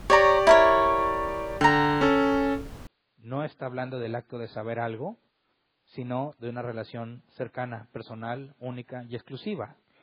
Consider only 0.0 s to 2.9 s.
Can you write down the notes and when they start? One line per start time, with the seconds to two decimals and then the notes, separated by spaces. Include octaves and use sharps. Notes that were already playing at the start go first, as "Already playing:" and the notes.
0.10 G4 C#5 D5 A#5 C#6
0.47 E4 A#4 C#5
1.61 D3 G5 A#5
2.01 C#4 A4